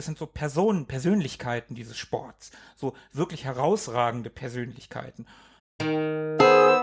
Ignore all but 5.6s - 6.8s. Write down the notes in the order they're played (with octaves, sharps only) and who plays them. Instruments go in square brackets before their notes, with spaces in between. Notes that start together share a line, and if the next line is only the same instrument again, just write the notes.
[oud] D#3
[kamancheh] B3 E6 [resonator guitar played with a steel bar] G#4 [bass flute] C5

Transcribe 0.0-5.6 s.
sind so Personen, Persönlichkeiten dieses Sports. So wirklich herausragende Persönlichkeiten.